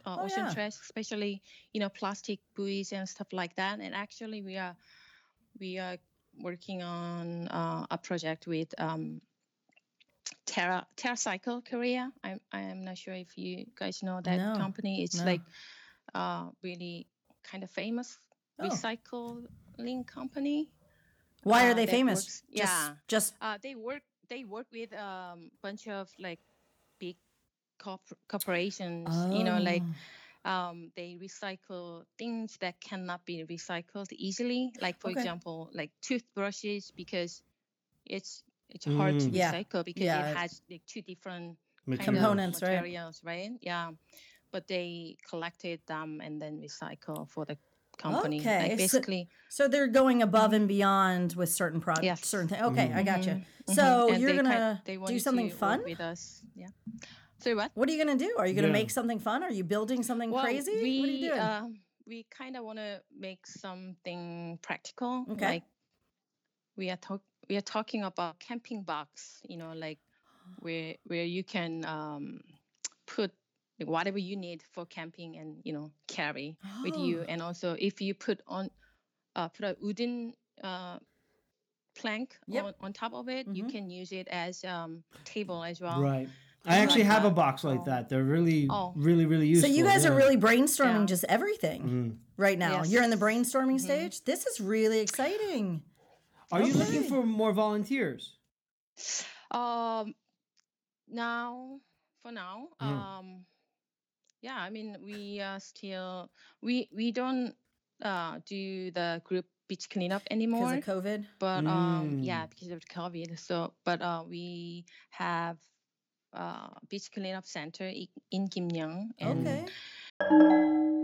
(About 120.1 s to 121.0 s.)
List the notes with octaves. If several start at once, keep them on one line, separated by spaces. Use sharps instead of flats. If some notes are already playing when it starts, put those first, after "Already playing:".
D5
D#4
D5
F#5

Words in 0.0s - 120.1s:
uh, Oh, ocean yeah. trash, especially you know plastic buoys and stuff like that. And actually, we are we are working on uh, a project with um, Terra TerraCycle Korea. I'm I'm not sure if you guys know that No, company. It's no. like uh, really kind of famous Oh. recycling company. Why are Uh, they famous? works- Just, yeah. Just Uh, they work they work with a um, bunch of like big corp- corporations. You know, like Oh. um, they recycle things that cannot be recycled easily. Like for Okay. example, like toothbrushes because it's it's hard to Yeah. recycle because Yeah. it has like two different kind of Components, right? right? Yeah, but they collected them and then recycle for the company. Okay, like basically, So they're going above and beyond with certain products, Yes. certain things. Okay, I got you. So Mm-hmm. and you're gonna they do something to fun. with us. Yeah. So what? What are you gonna do? Are you gonna Yeah. make something fun? Are you building something Well, crazy? We, what are you doing? Uh, we kind of want to make something practical. Okay. Like we are talk we are talking about camping box. You know, like where where you can um, put like, whatever you need for camping and you know carry with Oh. you. And also, if you put on uh, put a wooden uh, plank Yep. on, on top of it, you Mhm. can use it as um, table as well. Right. I actually like have a box like Oh. that. They're really, Oh. really, really useful. so you guys are really brainstorming Yeah. just everything Mm. right now. Yes. You're in the brainstorming Mm-hmm. stage. This is really exciting. Are you looking for more volunteers? Um, now, for now, Mhm. um, yeah, I mean, we are still we we don't uh do the group beach cleanup anymore. Because of COVID. but um, Mm. yeah, because of COVID. So, but uh, we have uh beach cleanup center in Kimyeong, and Okay.